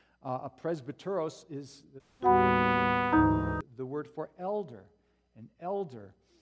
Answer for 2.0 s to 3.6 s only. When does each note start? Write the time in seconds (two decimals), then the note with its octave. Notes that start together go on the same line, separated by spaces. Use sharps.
2.23 D#2 A2 G3 B3 F#4 F#5 B5
3.12 D2 G#2 E3 D#4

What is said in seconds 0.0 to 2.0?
Uh, a presbyteros is